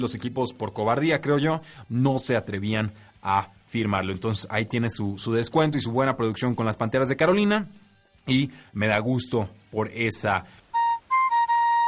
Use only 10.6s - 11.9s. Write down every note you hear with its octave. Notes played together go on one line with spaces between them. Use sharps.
A#5
C6
A#5
A#5